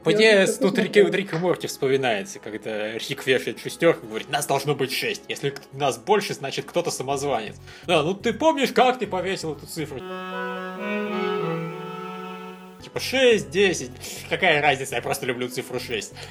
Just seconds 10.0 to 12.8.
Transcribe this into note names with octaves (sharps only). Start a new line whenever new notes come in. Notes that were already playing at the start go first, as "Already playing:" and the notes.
Already playing: F#3
C#5
B4
C#5
G#3 B4
F#3 G#4
E3 A4
F#3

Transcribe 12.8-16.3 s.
Типа 6, 10. Какая разница, я просто люблю цифру 6.